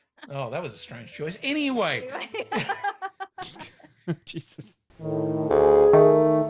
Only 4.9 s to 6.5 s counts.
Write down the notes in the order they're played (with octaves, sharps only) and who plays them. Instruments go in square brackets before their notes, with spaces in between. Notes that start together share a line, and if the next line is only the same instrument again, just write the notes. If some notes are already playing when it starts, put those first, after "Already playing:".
[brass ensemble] A2 D#3
[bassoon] D2 [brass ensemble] G#4
[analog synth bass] D#3 [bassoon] A3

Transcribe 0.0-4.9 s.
Oh, that was a strange choice. Anyway, Jesus.